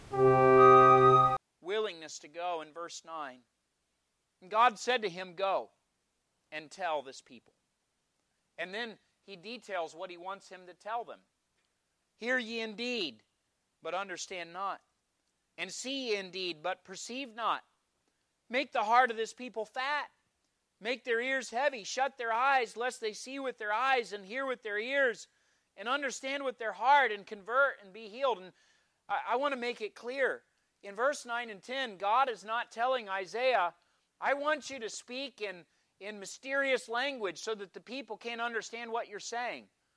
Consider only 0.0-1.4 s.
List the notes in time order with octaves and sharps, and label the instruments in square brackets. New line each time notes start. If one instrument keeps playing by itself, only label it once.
[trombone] C3 [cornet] G4
[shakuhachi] D#6